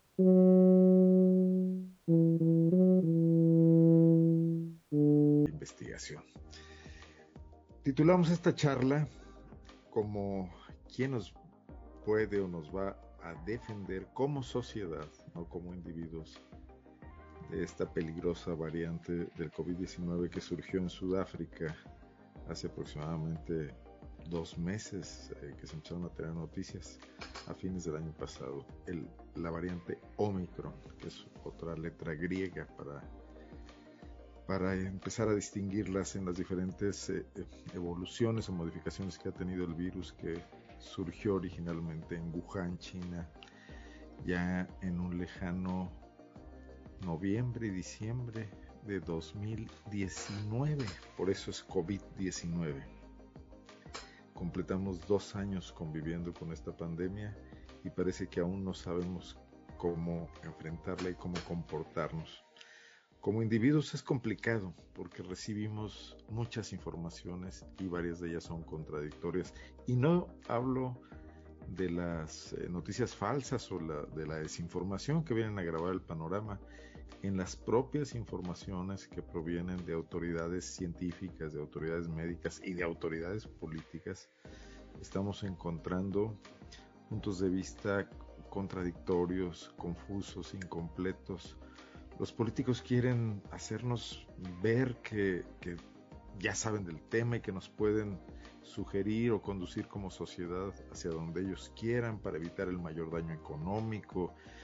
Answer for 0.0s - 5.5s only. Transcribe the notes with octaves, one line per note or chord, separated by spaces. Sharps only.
F#3
E3
E3
F#3
E3
D3